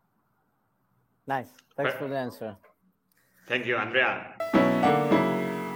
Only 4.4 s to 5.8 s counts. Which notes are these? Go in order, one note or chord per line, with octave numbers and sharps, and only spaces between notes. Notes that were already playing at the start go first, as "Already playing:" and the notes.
Already playing: E5
B2 F#3 C#4 E4
D3 A#3 D4 F#5
C#3 F#3 A#3 E4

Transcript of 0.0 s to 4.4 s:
Nice. Thanks for the answer. Thank you, Andrea.